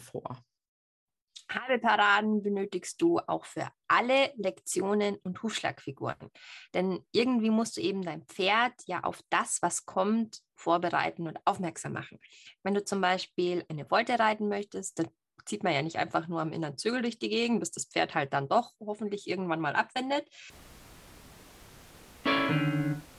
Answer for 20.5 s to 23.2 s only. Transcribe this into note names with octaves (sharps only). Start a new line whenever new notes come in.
C#4 E4 A4 A#4 C#5 D5
D3 D#3 C#4